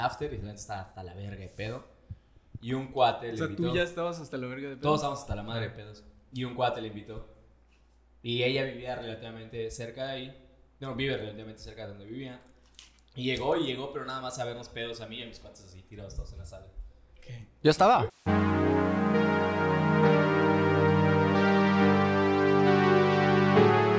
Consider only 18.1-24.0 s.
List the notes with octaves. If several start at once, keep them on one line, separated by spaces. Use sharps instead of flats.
F#2 D#3 G#3
A#4
G2 D#3 G3 A#4
G4
G2 D3 G3
F#4
G4
A2 F#3 A3 G#4